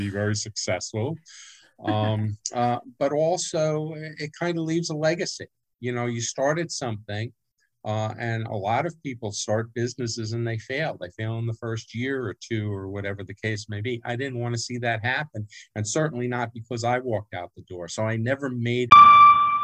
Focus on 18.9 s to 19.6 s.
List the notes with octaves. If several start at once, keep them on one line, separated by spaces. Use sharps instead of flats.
D6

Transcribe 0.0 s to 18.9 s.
be very successful. Um, uh, but also, it kind of leaves a legacy. You know, you started something uh, and a lot of people start businesses and they fail. They fail in the first year or two or whatever the case may be. I didn't want to see that happen, and certainly not because I walked out the door. So I never made